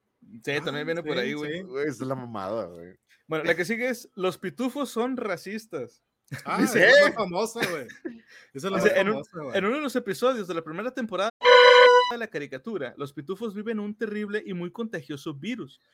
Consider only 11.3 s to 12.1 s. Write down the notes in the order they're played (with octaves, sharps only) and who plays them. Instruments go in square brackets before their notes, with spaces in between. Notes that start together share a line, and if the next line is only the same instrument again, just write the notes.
[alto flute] B4 [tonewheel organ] C5 D5 C6 [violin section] B5